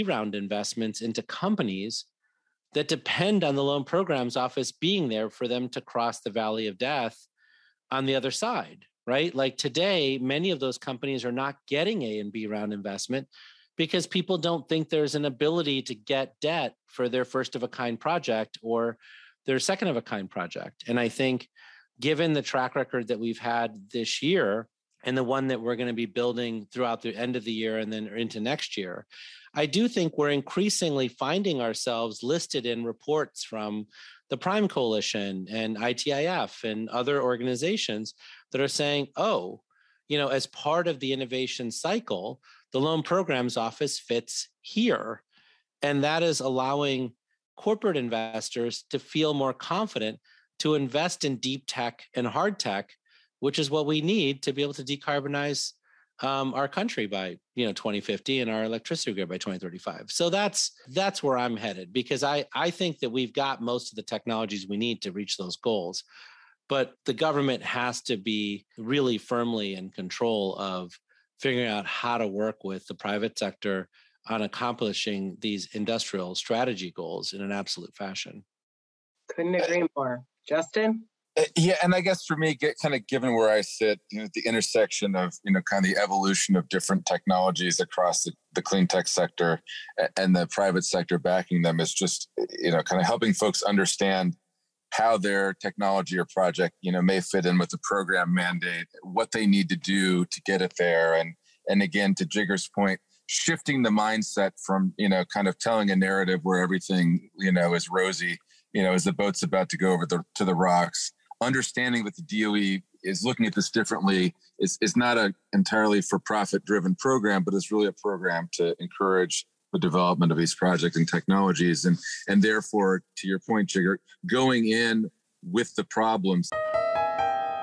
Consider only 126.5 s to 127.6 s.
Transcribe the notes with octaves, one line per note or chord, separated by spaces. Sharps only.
D#5
E5
G#5
G5